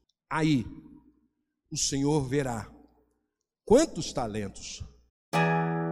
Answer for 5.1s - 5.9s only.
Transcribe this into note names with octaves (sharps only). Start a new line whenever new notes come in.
E2 E3 D5 E5 G#5 A#5